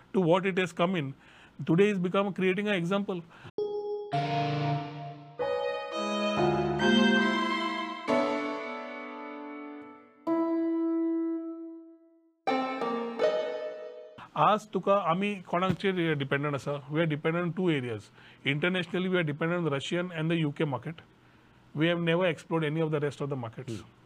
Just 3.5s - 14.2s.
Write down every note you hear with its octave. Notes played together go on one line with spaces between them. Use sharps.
G#4
D3 A#4 F5
B4 C#5 D#5 G#5
G#3 E4 D#5
D2 F4 F#5 G#5
G#3 A#3 F4 G4 C5 A#5 G6
E4 C6
B3 D4 A4 C#5 E5
E4
C4 A4 G5
A#3
A4 B4 D#5